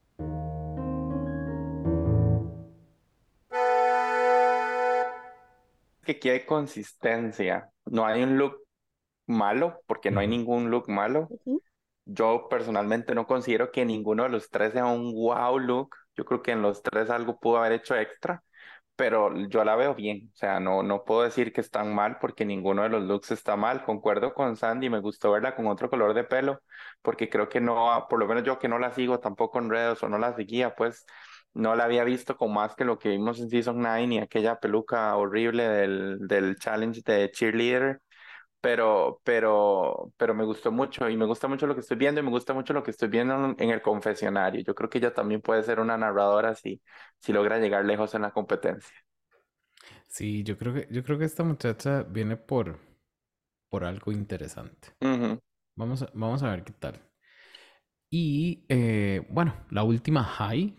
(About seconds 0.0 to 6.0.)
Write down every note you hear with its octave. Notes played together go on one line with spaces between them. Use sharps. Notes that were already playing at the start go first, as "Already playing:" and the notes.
D#2
C4
C#4
G#6
A#4
E2
A2
B3 A4 B4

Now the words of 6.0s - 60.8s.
que aquí hay consistencia. No hay un look malo, porque no hay ningún look malo. Ujú. Yo personalmente no considero que ninguno de los tres sea un wow look. Yo creo que en los tres algo pudo haber hecho extra, pero yo la veo bien. O sea, no, no puedo decir que están mal porque ninguno de los looks está mal. Concuerdo con Sandy, me gustó verla con otro color de pelo, porque creo que no, por lo menos yo que no la sigo tampoco en redes o no la seguía, pues no la había visto con más que lo que vimos en Season 9 y aquella peluca horrible del, del challenge de cheerleader. Pero, pero, pero me gustó mucho y me gusta mucho lo que estoy viendo y me gusta mucho lo que estoy viendo en, en el confesionario. Yo creo que ella también puede ser una narradora si, si logra llegar lejos en la competencia. Sí, yo creo que, yo creo que esta muchacha viene por, por algo interesante. Vamos a, vamos a ver qué tal. Y eh, bueno, la última high